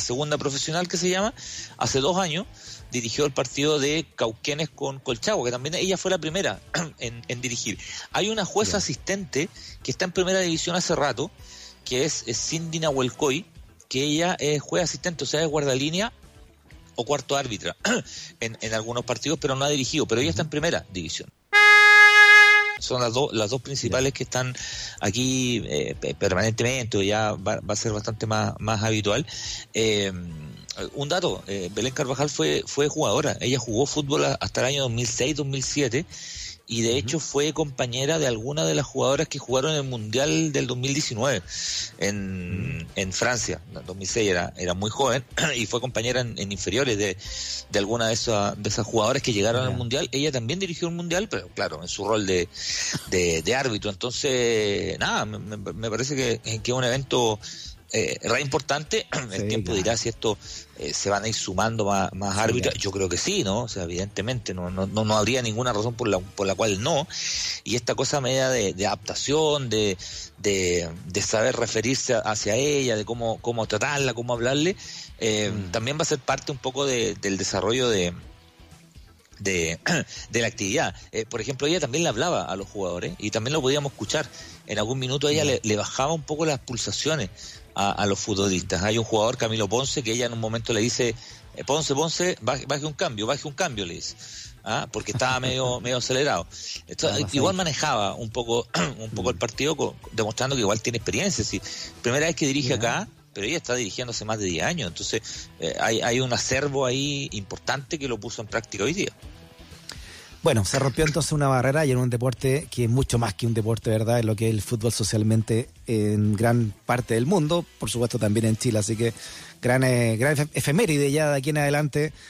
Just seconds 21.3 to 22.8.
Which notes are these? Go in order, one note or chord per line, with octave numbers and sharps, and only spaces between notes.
G#4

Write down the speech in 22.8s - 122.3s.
Son las, dos las dos principales que están aquí eh, permanentemente, o ya va, a ser bastante más, más habitual. Eh, un dato, eh, Belén Carvajal fue, fue jugadora, ella jugó fútbol hasta el año 2006-2007 y de hecho fue compañera de algunas de las jugadoras que jugaron en el Mundial del 2019 en, en Francia. En 2006 era, era muy joven y fue compañera en, inferiores de, de algunas de, esas de esas jugadoras que llegaron al Mundial. Ella también dirigió un Mundial, pero claro, en su rol de, de, árbitro. Entonces, nada, me, me parece que, que es un evento eh, re importante. El tiempo dirá si esto eh, se van a ir sumando más, más árbitros. Yo creo que sí, ¿no? O sea, evidentemente no, no, no, habría ninguna razón por la, por la cual no. Y esta cosa media de, de adaptación, de, de, de, saber referirse hacia ella, de cómo, cómo tratarla, cómo hablarle, eh, mm. también va a ser parte un poco de, del desarrollo de, de, de, la actividad. Eh, por ejemplo, ella también le hablaba a los jugadores y también lo podíamos escuchar. En algún minuto ella le, le, bajaba un poco las pulsaciones a, los futbolistas. Hay un jugador, Camilo Ponce, que ella en un momento le dice, eh, Ponce, Ponce, baje, un cambio, baje un cambio, le dice. ¿Ah? porque estaba medio medio acelerado. igual manejaba un poco un poco el partido demostrando que igual tiene experiencia. Sí. Primera vez que dirige acá, pero ella está dirigiendo hace más de 10 años. Entonces eh, hay, hay un acervo ahí importante que lo puso en práctica hoy día. Bueno, se rompió entonces una barrera y en un deporte que es mucho más que un deporte, ¿verdad? Es lo que es el fútbol socialmente en gran parte del mundo, por supuesto también en Chile. Así que gran, eh, gran efeméride ya de aquí en adelante,